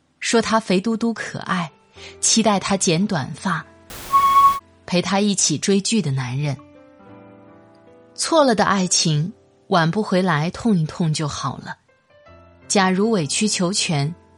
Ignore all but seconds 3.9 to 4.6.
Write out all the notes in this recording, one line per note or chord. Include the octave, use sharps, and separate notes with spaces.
C#6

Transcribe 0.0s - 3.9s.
说他肥嘟嘟可爱。期待他剪短发，